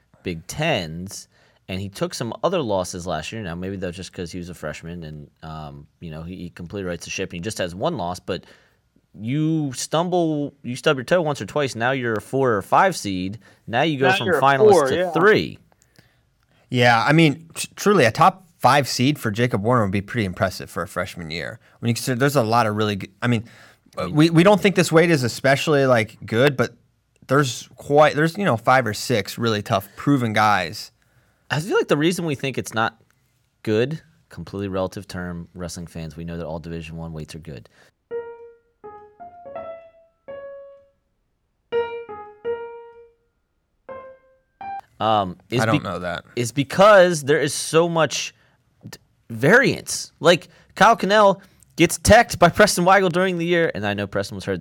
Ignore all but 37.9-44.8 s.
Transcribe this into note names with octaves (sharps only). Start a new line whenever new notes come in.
A#4
G#4
F5
C#5
E5
C#5
A#4
G#4
A#4
C5
G5